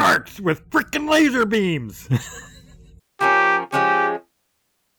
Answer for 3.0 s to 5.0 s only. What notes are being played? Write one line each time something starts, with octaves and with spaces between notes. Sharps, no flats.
F3 A#3 C#4 G4
F3 G#3 C#4 G4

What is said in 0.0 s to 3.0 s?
sharks with freaking laser beams.